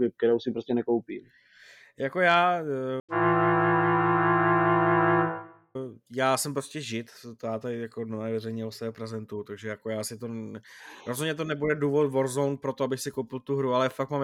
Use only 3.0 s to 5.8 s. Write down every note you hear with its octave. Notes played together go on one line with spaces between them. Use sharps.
A2 E3 F4